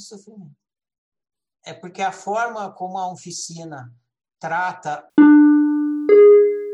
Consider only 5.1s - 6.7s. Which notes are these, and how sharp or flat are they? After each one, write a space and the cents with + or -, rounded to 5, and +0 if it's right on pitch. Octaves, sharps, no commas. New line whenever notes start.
D4 +20
G#4 -10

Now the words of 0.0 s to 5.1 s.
sofrimento é porque a forma como a oficina trata